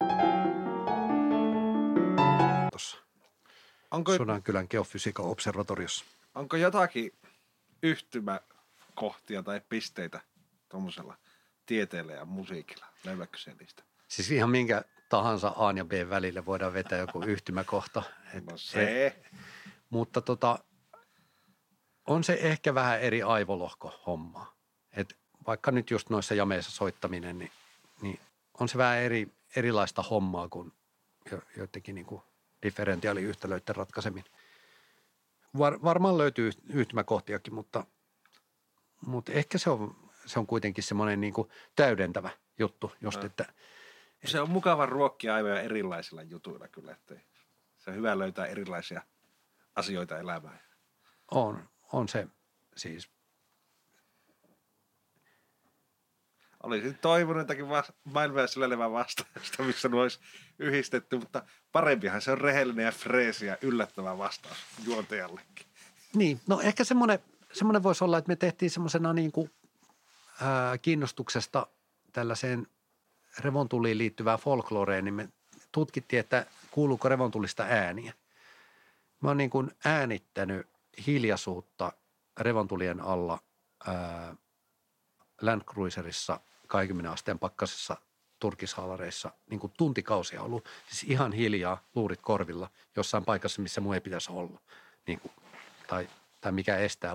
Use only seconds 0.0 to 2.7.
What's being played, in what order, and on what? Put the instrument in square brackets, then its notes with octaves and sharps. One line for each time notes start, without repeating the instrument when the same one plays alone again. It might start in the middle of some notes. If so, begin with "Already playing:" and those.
[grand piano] F#3 G5
G#5
F#3 F5 G5
F#3
A#3
A3 F#5 G#5
D4
A3
A3
D4
F#3
C#3 A5 B5
F#3 F#5 G#5